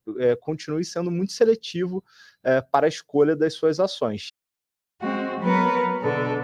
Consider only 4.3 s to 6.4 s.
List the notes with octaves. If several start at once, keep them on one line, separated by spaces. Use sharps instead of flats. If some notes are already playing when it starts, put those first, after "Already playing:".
G#3 C4 F#4
F#3 B3 A#4 B4
B2 D3 A4